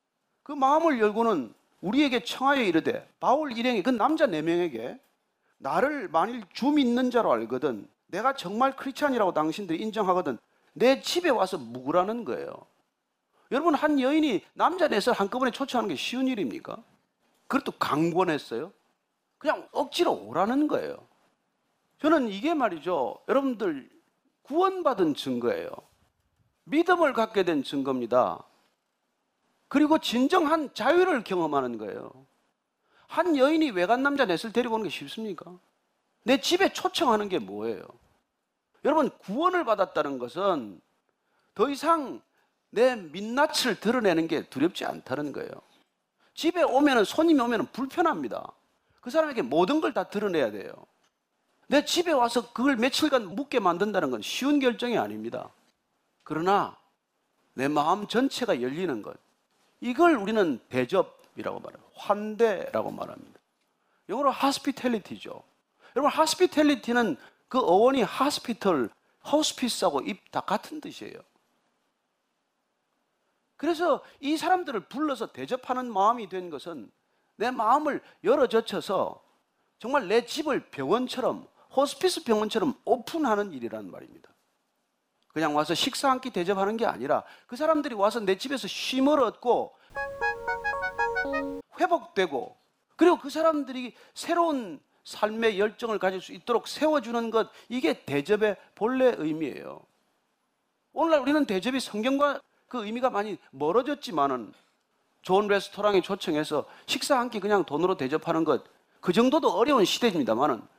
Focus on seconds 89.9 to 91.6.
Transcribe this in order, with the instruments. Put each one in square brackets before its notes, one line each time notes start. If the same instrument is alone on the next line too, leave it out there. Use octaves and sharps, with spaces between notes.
[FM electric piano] C#5 [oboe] G#5
[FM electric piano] A#4 [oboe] G#5
[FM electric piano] A#4 [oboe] F#5
[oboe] G#5
[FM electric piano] C#5
[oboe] F#5
[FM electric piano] A#4 [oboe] G#5
[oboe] F#5
[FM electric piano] C#4
[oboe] D#5